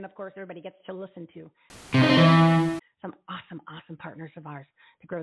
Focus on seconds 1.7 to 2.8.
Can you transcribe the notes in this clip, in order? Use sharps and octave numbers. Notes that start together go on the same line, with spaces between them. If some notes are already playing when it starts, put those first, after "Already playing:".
C3
D#4
C4
E3